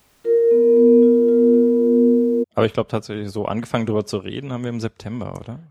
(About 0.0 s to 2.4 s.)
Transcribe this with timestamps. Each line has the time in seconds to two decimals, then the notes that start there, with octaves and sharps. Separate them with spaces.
0.24 F4 A#4
0.51 B3
0.77 B3
1.03 F4
1.28 F4
1.54 B3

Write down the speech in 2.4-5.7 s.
Aber ich glaube tatsächlich, so angefangen drüber zu reden, haben wir im September, oder?